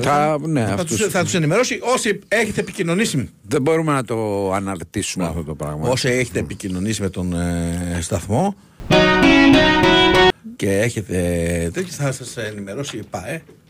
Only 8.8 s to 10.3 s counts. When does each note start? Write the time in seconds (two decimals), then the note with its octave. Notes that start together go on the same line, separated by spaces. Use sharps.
8.91 F#3 D#4
9.22 C#4 E4
9.53 F#3 D#4
9.83 F#3 E4
10.14 F#3 F#4